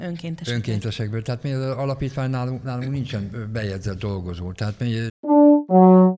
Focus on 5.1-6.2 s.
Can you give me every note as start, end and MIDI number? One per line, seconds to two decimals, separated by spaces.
5.25 5.56 62
5.70 6.05 54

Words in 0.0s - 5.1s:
önkéntesekből. Önkéntesekből. Tehát mi az alapítvány nálunk, nálunk nincsen bejegyzett dolgozó, tehát mi